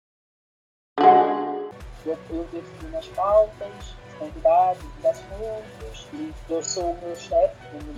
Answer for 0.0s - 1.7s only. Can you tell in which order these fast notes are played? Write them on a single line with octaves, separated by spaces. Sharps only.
D3 F#4 G#3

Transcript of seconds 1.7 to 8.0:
eu, eu defino as pautas, convidados, os assuntos, e eu sou o meu chefe, vamos